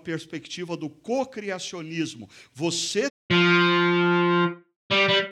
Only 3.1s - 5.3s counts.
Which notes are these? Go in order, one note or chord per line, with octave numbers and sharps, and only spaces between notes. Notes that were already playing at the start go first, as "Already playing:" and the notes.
F3
G3
G3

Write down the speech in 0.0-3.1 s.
perspectiva do cocriacionismo. Você